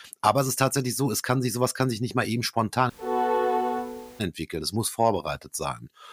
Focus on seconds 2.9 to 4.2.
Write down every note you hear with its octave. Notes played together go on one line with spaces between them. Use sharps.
B3 F#4 A4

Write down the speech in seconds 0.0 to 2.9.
Aber es ist tatsächlich so, es kann sich, sowas kann sich nicht mal eben spontan